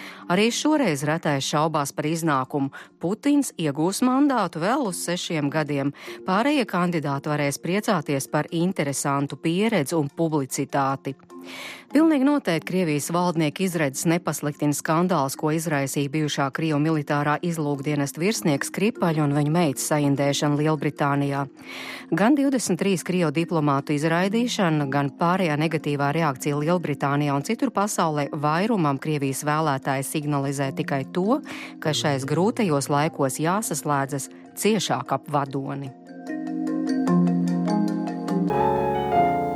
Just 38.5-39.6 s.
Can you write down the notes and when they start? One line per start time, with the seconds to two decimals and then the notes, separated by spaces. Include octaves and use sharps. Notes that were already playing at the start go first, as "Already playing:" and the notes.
Already playing: C#2 C#3 F#3 A3 G#5
38.60 A5
38.76 G#5
38.95 F#5
39.12 F2 D3 F3 G#3 F5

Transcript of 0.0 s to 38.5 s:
Arī šoreiz retais šaubās par iznākumu. Putins iegūs mandātu vēl uz sešiem gadiem. Pārējie kandidāti varēs priecāties par interesantu pieredzi un publicitāti. Pilnīgi noteikti Krievijas valdnieku izredzes nepasliktina skandāls, ko izraisīja bijušā Krievu militārā izlūkdienesta virsnieks Kripaļa un viņa meitas saindēšana Lielbritānijā. Gan 23 Krievu diplomātu izraidīšana, gan pārējā negatīvā reakcija Lielbritānijā un citur pasaulē vairumam Krievijas vēlētāji signalizē tikai to, ka šais grūtajos laikos jāsaslēdzas ciešāk ap vadoni.